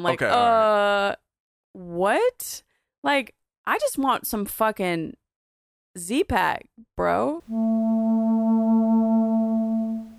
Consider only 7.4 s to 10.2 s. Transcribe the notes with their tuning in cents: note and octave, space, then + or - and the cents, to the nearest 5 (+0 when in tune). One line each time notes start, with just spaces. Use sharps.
A3 +25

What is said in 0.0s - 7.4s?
I'm like, Okay, uh, what? Like, I just want some fucking Z pack, bro.